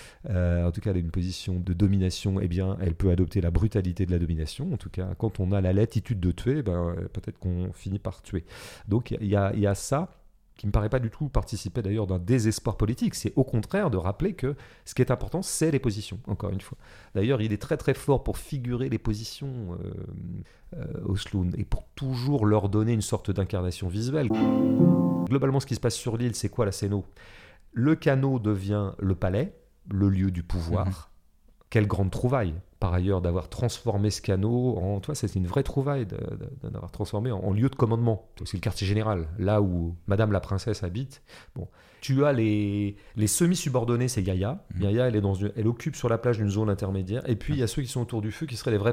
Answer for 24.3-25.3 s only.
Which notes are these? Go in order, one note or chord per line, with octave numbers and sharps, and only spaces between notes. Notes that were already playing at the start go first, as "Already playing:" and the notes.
Already playing: A2
C4
A2
F3